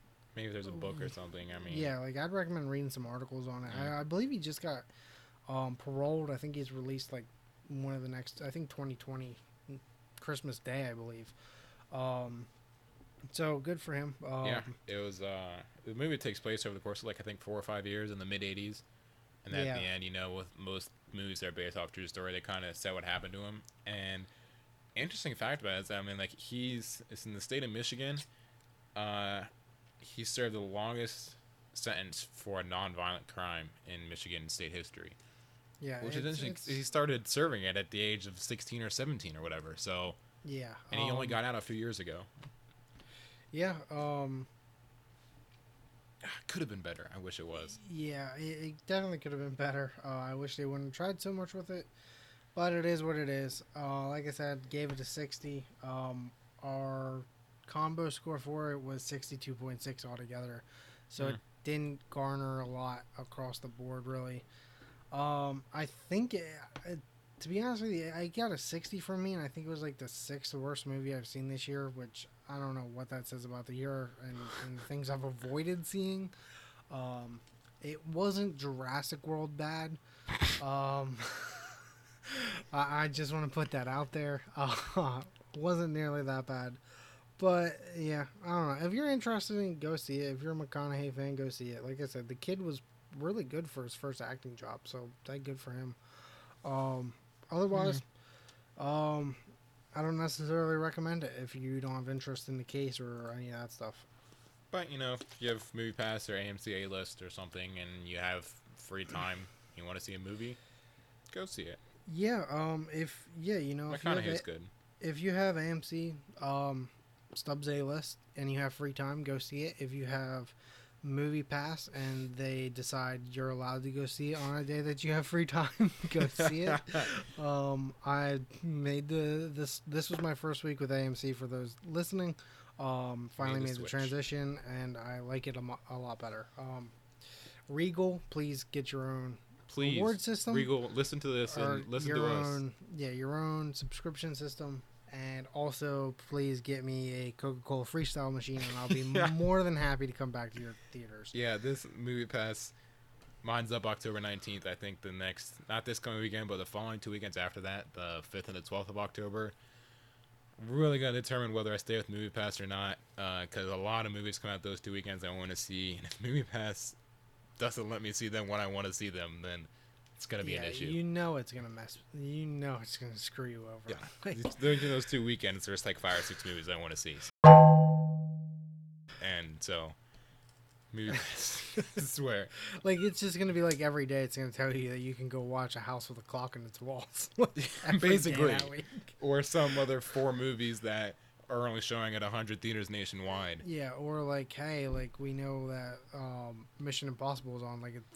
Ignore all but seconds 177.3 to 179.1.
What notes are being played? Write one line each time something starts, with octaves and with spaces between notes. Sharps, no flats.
D#3 B4 D#5 G5 A5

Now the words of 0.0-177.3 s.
maybe there's a book or something. I mean, yeah, like I'd recommend reading some articles on it. Yeah. I, I believe he just got um, paroled. I think he's released like one of the next. I think 2020 Christmas Day, I believe. Um, so good for him. Um, yeah, it was. Uh, the movie takes place over the course of like I think four or five years in the mid '80s, and at Yeah. the end, you know, with most movies that are based off true story, they kind of say what happened to him. And interesting fact about it is, that, I mean, like he's it's in the state of Michigan. Uh, he served the longest sentence for a non-violent crime in Michigan state history, yeah, which is interesting. He started serving it at the age of 16 or 17 or whatever. So, Yeah, and he only um, got out a few years ago. Yeah, um, Could have been better. I wish it was. yeah, it, it definitely could have been better. Uh, I wish they wouldn't have tried so much with it, but it is what it is. Uh, like I said, gave it a 60. Um, our combo score for it was 62.6 altogether, so it Hmm. didn't garner a lot across the board, really. Um, I think, it, it, to be honest with you, I got a 60 from me, and I think it was like the sixth worst movie I've seen this year, which I don't know what that says about the year and, and things I've avoided seeing. Um, it wasn't Jurassic World bad. Um, I, I just want to put that out there. Uh, wasn't nearly that bad. But yeah, I don't know. If you're interested in go see it. If you're a McConaughey fan, go see it. Like I said, the kid was really good for his first acting job, so that good for him. Um, otherwise, um, I don't necessarily recommend it if you don't have interest in the case or any of that stuff. But you know, if you have Movie Pass or AMC A List or something, and you have free time, you want to see a movie, go see it. Yeah, um, if yeah, you know, if you, have good. if you have AMC, um, Stubs A list, and you have free time, go see it. If you have Movie Pass and they decide you're allowed to go see it on a day that you have free time, go see it. um, I made the this this was my first week with AMC for those listening. Um, finally Made made the the transition, and I like it a, mo- a lot better. Um, Regal, please get your own Please, Award system? Regal, listen to this and listen your to us. own, yeah, your own subscription system. And also, please get me a Coca Cola freestyle machine, and I'll be Yeah. more than happy to come back to your theaters. Yeah, this Movie Pass, mine's up October nineteenth. I think the next, not this coming weekend, but the following two weekends after that, the fifth and the twelfth of October. Really gonna determine whether I stay with Movie Pass or not, uh, because a lot of movies come out those two weekends I want to see, and if Movie Pass doesn't let me see them when I want to see them, then it's gonna be yeah, an issue. you know it's gonna mess. You know it's gonna screw you over. Yeah, Like, those, those two weekends, there's like five or six movies I want to see,